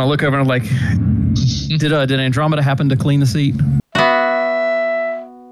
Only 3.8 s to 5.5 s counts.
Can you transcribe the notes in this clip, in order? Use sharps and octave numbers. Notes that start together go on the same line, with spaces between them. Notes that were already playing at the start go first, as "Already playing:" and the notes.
B3 F#4 E5